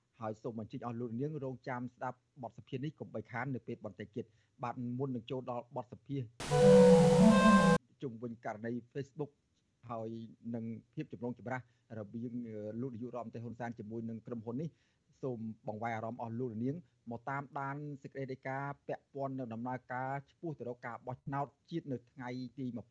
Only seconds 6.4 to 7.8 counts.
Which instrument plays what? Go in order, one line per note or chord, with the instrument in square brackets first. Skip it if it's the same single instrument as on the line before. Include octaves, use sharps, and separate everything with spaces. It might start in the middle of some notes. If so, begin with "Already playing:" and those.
[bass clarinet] D3 [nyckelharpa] B4
[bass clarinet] G3
F#3
E3
D3
F#3
A3
[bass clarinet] G3 [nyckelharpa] C5
[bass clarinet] A3
G3
E3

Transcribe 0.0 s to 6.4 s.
ហើយសូមអញ្ជើញអស់លោកនាងរងចាំស្ដាប់បទសភានេះកុំបីខាននៅពេលបន្តិចទៀតបាទមុននឹងចូលដល់បទសភា